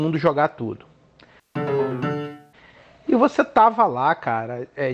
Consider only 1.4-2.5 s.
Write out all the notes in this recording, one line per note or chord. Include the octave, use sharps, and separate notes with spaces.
D3
C#3
C3
B2
D3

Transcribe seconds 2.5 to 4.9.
E você tava lá, cara, é,